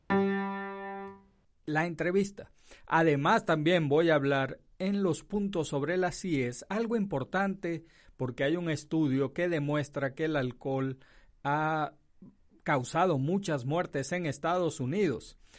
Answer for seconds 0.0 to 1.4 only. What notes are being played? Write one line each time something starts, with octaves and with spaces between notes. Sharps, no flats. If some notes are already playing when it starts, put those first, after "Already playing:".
G3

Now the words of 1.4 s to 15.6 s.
la entrevista. Además también voy a hablar en los puntos sobre las CIES, algo importante porque hay un estudio que demuestra que el alcohol ha causado muchas muertes en Estados Unidos.